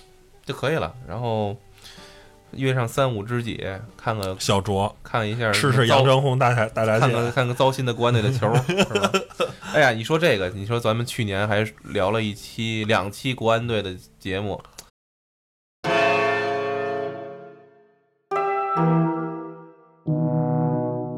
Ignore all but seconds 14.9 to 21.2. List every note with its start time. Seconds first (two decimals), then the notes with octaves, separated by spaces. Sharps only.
15.84 A2 C#3 F3
18.31 G4 E5
18.77 E3 A#3
20.07 B2 D#3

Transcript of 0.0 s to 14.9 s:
就可以了。然后约上三五知己，看个小酌，看一下吃吃阳澄湖大闸大闸蟹，看看看个糟心的国安队的球，是吧？哎呀，你说这个，你说咱们去年还聊了一期、两期国安队的节目，